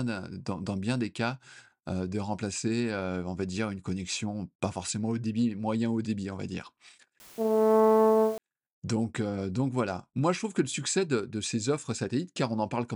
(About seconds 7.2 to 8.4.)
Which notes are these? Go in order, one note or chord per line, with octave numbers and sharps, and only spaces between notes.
A3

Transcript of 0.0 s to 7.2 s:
dans bien des cas, de remplacer, on va dire une connexion pas forcément haut débit, moyen haut débit, on va dire.